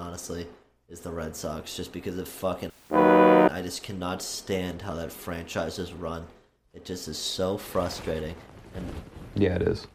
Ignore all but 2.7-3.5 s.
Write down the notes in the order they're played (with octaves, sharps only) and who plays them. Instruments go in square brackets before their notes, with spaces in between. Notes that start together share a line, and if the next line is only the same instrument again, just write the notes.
[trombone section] D#2 D#3 F#3 B4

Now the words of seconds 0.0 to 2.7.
Honestly, is the Red Sox just because of fucking.